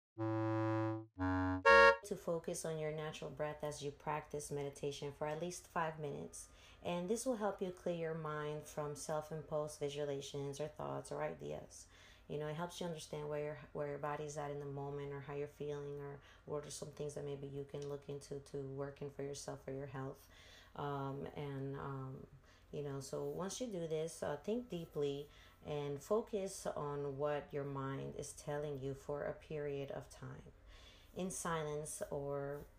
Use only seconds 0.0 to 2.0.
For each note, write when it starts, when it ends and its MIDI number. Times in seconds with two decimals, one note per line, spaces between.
0.19 1.01 45
1.19 1.56 42
1.66 1.87 37
1.66 1.89 70
1.66 1.89 73